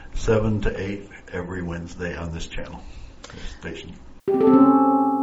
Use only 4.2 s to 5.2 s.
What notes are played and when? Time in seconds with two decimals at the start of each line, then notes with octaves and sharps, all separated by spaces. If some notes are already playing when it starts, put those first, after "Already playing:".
4.28 G4
4.34 C4
4.41 A4
4.47 C4
4.53 C#4